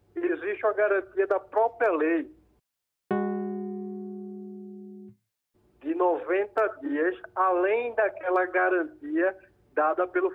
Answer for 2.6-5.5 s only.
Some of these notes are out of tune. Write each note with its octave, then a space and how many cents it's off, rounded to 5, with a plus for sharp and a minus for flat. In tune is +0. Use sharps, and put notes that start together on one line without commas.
G#3 -35 F#4 -5